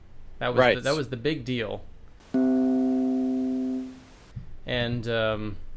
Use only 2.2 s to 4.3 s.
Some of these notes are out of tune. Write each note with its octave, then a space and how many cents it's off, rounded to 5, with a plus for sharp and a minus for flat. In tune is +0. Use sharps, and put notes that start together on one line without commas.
C4 -25 G4 -10 E5 +0